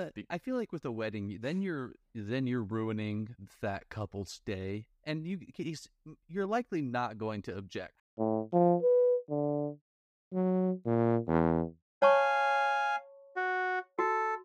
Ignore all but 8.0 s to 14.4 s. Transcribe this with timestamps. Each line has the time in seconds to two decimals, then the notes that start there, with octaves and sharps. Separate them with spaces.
8.19 A2
8.53 F3
8.83 B4
9.30 D3
10.33 F#3
10.86 A#2
11.28 E2
12.02 C#5 F5 G#5 A5 C#6
13.36 F#4
13.99 F#4 A4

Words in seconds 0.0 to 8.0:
Yeah, but I feel like with a wedding, then you're then you're ruining that couple's day, and you you're likely not going to object.